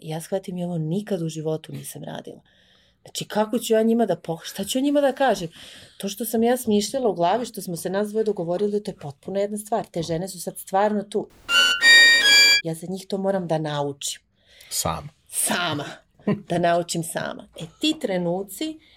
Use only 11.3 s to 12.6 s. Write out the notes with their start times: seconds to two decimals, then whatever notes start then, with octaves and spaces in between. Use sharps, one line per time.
11.50 F6 F#6
11.82 A#6 D7
12.23 G#6 D7